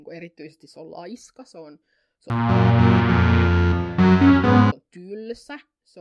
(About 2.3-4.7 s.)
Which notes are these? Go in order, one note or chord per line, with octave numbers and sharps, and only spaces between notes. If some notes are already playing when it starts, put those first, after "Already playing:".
Already playing: A#2
F#2
F#2
F2
F#2 F#3
C#4
G#2 B3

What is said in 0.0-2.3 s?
kuin erityisesti se on laiska, se on, se